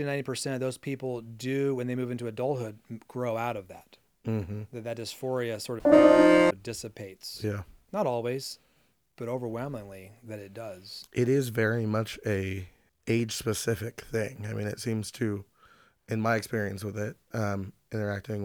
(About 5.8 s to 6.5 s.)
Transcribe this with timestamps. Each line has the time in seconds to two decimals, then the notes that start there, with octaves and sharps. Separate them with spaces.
5.85 D4
5.92 F3 D#4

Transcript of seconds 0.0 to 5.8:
to 90 percent of those people do when they move into adulthood grow out of that. Mm-hmm. that that dysphoria sort